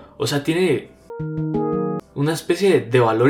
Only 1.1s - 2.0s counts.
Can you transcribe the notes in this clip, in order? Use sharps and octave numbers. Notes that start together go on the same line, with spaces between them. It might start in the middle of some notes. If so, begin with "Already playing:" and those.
Already playing: A#4
D#3
D#3
A#3 G#4
F#3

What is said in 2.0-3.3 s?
una especie de valor